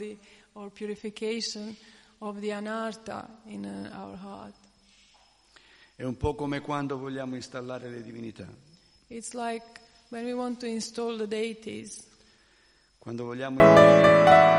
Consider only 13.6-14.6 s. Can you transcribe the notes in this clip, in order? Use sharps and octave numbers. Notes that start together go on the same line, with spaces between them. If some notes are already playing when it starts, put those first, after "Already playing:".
Already playing: A2 E3 G#3 C#4 E5
D5
D5
F#5
E5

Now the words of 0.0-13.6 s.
the, or purification of the anarta in our heart. È un po' come quando vogliamo installare le divinità. It's like when we want to install the deities. Quando vogliamo